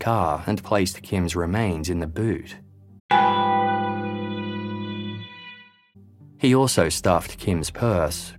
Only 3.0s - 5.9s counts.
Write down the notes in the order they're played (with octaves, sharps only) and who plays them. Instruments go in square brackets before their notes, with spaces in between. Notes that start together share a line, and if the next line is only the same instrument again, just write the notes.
[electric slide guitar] G#2 F3 G3 [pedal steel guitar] B4 [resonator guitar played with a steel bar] G5 [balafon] G#5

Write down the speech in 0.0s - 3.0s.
car and placed Kim's remains in the boot.